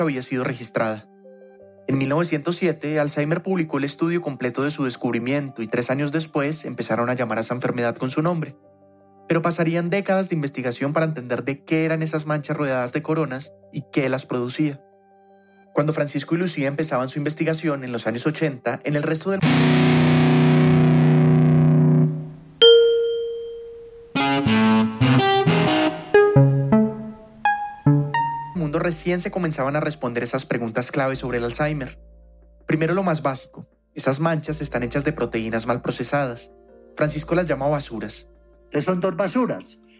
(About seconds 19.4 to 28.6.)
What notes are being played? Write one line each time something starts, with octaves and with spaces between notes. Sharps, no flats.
D#3 F#3 B3 C#4
A#4
C#4 G#4
A2
C3 B3
G4
E2 G#3
D#4 F#4
G#4
C#3
A3
G#5
D3
A#5